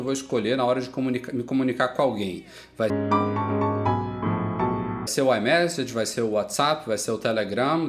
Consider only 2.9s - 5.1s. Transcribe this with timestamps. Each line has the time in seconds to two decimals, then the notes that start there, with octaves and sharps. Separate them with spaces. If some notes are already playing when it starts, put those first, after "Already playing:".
Already playing: G#2 G#3 C#4
3.11 G#2 B5 D6
3.36 A5 C#6
3.48 G#3 C#4
3.61 A5 C#6
3.85 B1 G#5 B5
4.22 A2 F3
4.59 B1 A5 C#6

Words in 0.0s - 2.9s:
eu vou escolher na hora de comunica- me comunicar com alguém? Vai